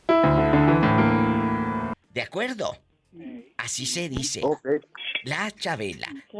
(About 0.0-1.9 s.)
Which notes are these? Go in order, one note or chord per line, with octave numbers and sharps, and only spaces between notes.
E4
D2
D3
D3
E3
A2
A#3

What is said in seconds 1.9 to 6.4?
¿De acuerdo? Así se dice. La Chabela.